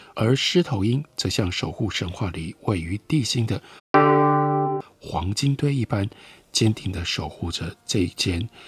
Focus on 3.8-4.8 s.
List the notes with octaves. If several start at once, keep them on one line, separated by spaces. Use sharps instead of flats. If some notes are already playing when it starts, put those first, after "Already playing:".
D3 G4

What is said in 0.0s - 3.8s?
而狮头鹰则像守护神话里位于地心的